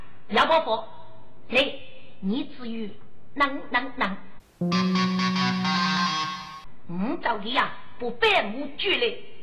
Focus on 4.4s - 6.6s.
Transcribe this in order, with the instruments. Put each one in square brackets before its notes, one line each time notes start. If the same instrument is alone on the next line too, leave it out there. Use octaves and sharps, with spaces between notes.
[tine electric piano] F3
[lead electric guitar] A#2 [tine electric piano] F#3
[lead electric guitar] B2
B2
C#3
B2
D#3
F3
D#3
F3
D#3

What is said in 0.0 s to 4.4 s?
要不服来，你至于能能能，